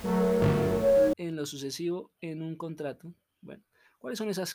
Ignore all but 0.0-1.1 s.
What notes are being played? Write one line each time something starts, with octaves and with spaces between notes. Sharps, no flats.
F#3 A3 A#4
G1
C#5
D#4